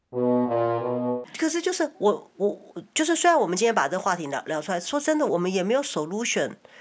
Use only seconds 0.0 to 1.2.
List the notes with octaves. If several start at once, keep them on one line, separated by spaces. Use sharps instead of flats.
B2
A#2
B2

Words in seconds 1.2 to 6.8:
可是就是我我 就是虽然我们今天把这个话题聊聊出来，说真的，我们也没有 solution。